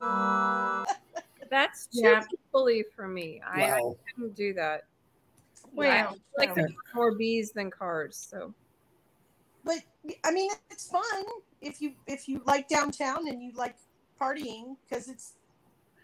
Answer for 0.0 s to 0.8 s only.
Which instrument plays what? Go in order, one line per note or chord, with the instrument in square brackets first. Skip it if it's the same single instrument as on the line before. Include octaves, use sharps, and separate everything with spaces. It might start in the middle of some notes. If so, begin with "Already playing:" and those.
[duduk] G3 [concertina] A#3 B4 E6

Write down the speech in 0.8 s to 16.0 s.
That's too Yeah. fully for me. I, I couldn't do that. Well, I like so- there are more bees than cars. So but I mean, it's fun if you if you like downtown and you like partying because it's